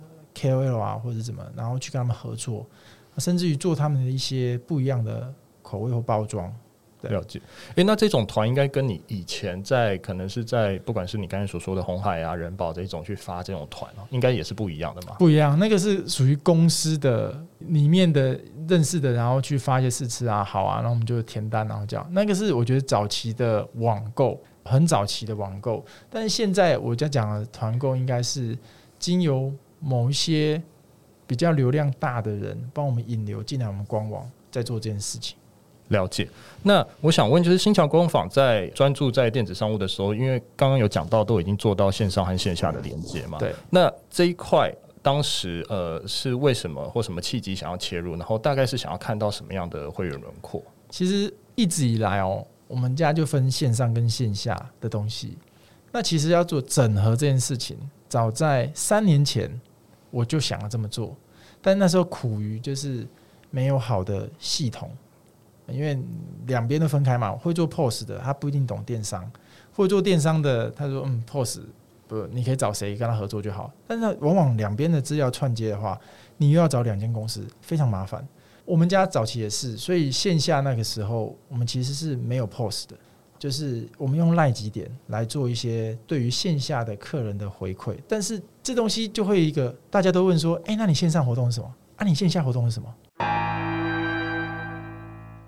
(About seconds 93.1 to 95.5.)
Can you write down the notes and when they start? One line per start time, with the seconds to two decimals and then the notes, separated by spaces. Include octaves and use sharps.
93.20 A1 E3 G5 G#5 A#5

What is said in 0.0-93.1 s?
KOL 啊，或者怎么，然后去跟他们合作，甚至于做他们的一些不一样的口味或包装。了解，诶、欸，那这种团应该跟你以前在可能是在不管是你刚才所说的红海啊、人保这一种去发这种团哦，应该也是不一样的嘛？不一样，那个是属于公司的里面的认识的，然后去发一些试吃啊，好啊，然后我们就填单，然后这样。那个是我觉得早期的网购，很早期的网购，但是现在我在讲的团购，应该是经由某一些比较流量大的人帮我们引流进来我们官网，在做这件事情。了解，那我想问，就是新桥工坊在专注在电子商务的时候，因为刚刚有讲到都已经做到线上和线下的连接嘛？对。那这一块当时呃是为什么或什么契机想要切入？然后大概是想要看到什么样的会员轮廓？其实一直以来哦，我们家就分线上跟线下的东西。那其实要做整合这件事情，早在三年前我就想要这么做，但那时候苦于就是没有好的系统。因为 两边都分开嘛，会做 POS 的他不一定懂电商，会做电商的他说嗯 POS 不，你可以找谁跟他合作就好。但是往往两边的资料串接的话，你又要找两间公司，非常麻烦。我们家早期也是，所以线下那个时候我们其实是没有 POS 的，就是我们用赖几点来做一些对于线下的客人的回馈。但是这东西就会一个大家都问说，哎，那你线上活动是什么？啊，你线下活动是什么？